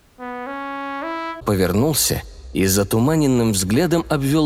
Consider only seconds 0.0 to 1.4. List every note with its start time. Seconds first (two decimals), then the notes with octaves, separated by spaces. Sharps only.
0.20 B3
0.47 C#4
1.03 E4